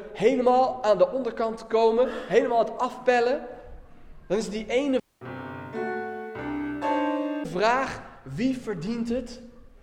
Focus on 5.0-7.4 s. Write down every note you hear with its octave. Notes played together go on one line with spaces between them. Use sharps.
G1 C3
A3 F#4
C2 D4
D4 D#4 C5 C#5 A5